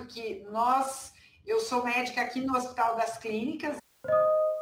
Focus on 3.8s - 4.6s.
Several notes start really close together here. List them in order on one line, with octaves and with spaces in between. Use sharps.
C5 D#5 D#6